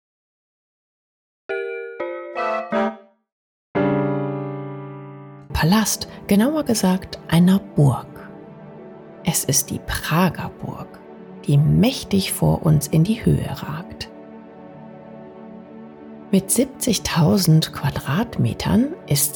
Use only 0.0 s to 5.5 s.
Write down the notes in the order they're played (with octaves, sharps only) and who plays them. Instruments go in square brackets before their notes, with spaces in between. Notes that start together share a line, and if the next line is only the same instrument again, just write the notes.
[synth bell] G4 A#4 D7
F4 C5 D5
[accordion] A3 B3 E5 [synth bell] C5 F5 D6
[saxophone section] G3 [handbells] A3 [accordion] E4 [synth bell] D5 A#5 G#6
[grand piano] C#3 G3 D4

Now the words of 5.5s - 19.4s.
Palast, genauer gesagt einer Burg. Es ist die Prager Burg, die mächtig vor uns in die Höhe ragt. Mit 70.000 Quadratmetern ist